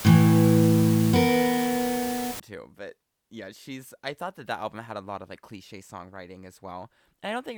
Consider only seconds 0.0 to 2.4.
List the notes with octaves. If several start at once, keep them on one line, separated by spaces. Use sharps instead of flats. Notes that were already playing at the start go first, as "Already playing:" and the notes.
A2 E3
B3 A#4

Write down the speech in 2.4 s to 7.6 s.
too. But yeah, she's. I thought that that album had a lot of like cliche songwriting as well. And I don't think